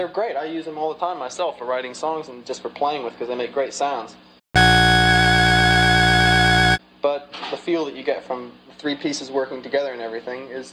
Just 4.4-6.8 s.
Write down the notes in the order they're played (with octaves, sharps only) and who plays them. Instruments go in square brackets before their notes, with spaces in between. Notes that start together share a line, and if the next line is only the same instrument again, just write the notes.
[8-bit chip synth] A#1 F#5 G#6